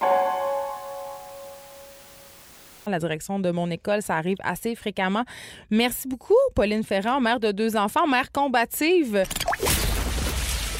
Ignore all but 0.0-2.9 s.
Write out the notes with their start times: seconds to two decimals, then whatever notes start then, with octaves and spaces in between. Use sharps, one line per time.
0.01 C#5 F#5 G#5 A5 C6